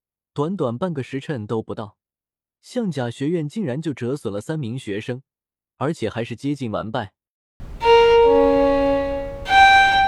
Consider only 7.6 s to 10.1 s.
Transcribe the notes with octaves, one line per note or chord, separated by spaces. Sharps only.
A#4
C#4
G5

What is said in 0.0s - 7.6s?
短短半个时辰都不到，象甲学院竟然就折损了三名学生，而且还是接近完败。